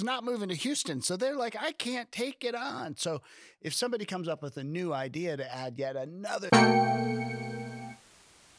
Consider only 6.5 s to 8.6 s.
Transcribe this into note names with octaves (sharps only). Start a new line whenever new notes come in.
B2 A3 A#3 G5 C#7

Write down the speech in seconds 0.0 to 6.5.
not moving to Houston. So they're like, I can't take it on. So if somebody comes up with a new idea to add yet another